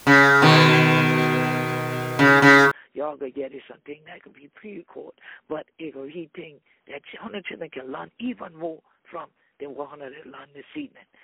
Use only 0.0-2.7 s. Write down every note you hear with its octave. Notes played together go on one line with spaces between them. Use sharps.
C#3
B2 D#3
C#3
C#3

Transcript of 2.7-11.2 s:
Y'all gonna get it something that could be pre-recorded, but it could be thing that children can learn even more from than what hundred learn this evening.